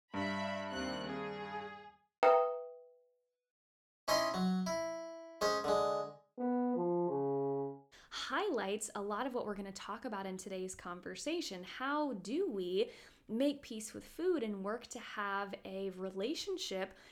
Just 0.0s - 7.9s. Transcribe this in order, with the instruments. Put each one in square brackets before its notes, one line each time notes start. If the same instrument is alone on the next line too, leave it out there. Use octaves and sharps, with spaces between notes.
[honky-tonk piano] G2 [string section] E5 B5
[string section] D#2 C3 F#6
G#4
[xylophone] B4 E5 G5 A#5 D#6
[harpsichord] C#4 D#4 E4 C#5 D#5 C6
F#3
E4
G#3 C#4 C5
D3 G#3
[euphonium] B3
F3
C#3